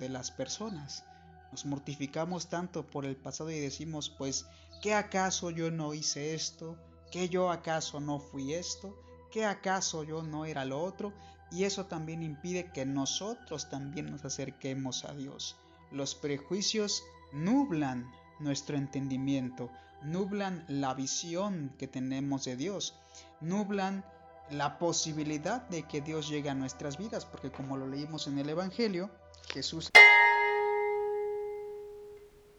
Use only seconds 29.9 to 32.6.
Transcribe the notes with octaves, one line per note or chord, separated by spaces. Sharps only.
G#4 A#5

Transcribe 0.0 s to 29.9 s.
de las personas. Nos mortificamos tanto por el pasado y decimos, pues, ¿qué acaso yo no hice esto? ¿Qué yo acaso no fui esto? ¿Qué acaso yo no era lo otro? Y eso también impide que nosotros también nos acerquemos a Dios. Los prejuicios nublan nuestro entendimiento, nublan la visión que tenemos de Dios, nublan la posibilidad de que Dios llegue a nuestras vidas, porque como lo leímos en el Evangelio, Jesús